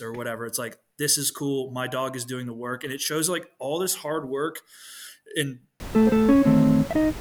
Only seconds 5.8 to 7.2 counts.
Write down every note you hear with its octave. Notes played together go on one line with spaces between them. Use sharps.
A3 A4
C5
A3 A4
C#4 C#5
E2 D#3 A3 C4
E5
D#4 D#5